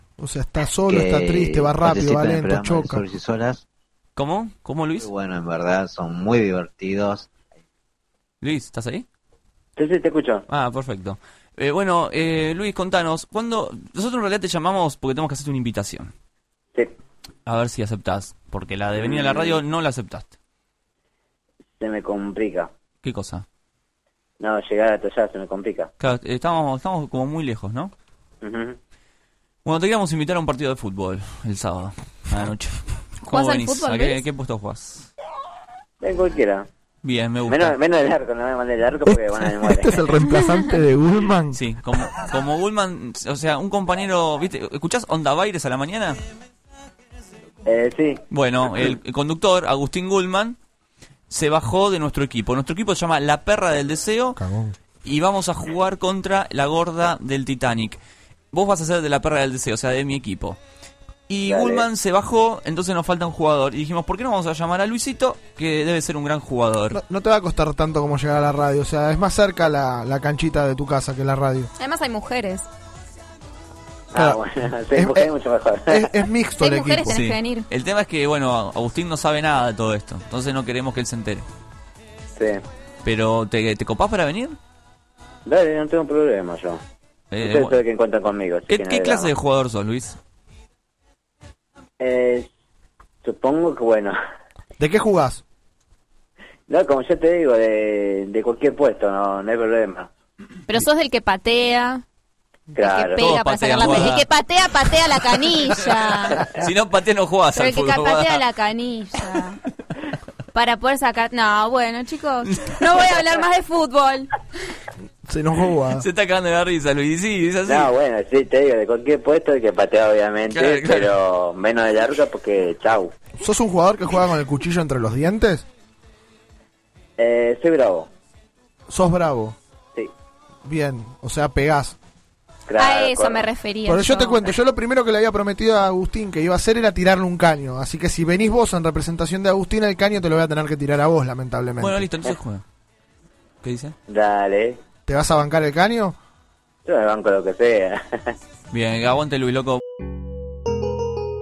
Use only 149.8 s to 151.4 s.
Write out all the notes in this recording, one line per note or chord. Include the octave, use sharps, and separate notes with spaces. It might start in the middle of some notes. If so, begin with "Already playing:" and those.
Already playing: B4
C#2 C#3 F#3
E2 B2 G#3 A#4
G#4 B4
A#4
G#4